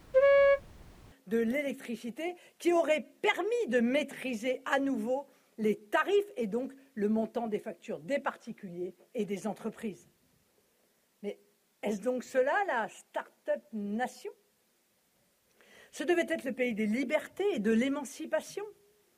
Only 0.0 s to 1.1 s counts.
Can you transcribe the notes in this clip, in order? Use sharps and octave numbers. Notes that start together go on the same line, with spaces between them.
C5
C#5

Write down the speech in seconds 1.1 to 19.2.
de l'électricité qui aurait permis de maîtriser à nouveau les tarifs et donc le montant des factures des particuliers et des entreprises. Est-ce donc cela la start-up nation? Ce devait être le pays des libertés et de l'émancipation.